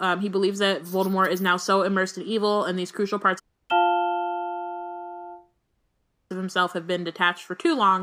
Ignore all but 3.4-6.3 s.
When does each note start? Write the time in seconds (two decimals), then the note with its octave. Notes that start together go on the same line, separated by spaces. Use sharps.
3.70 F4 F5 A5 F6 E7 G7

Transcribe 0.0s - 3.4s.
Um, he believes that Voldemort is now so immersed in evil, and these crucial parts